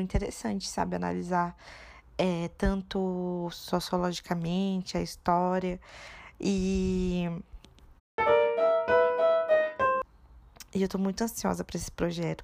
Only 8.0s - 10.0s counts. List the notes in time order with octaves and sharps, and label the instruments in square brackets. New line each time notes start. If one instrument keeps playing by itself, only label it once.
[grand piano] A4
[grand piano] A#4 [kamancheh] D5
[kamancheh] E5
[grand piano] B4 [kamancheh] E5
[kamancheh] E5
D#5
[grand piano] C5